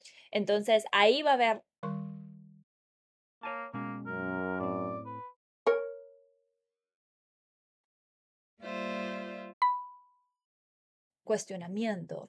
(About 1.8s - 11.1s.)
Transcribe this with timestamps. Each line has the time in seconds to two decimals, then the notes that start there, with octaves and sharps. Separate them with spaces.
1.83 D#3 G3 A#4 C6 C#6
3.43 A#3 C#5 G#5 A5
3.74 B2 G#3 A#3 C#4
4.07 F#2 A#4
4.60 A2 C4 D5
5.05 B4
5.67 A#4 C#5
8.61 G3 A#3 F4 C5 D5 E5
9.62 B5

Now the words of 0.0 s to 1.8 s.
Entonces ahí va a haber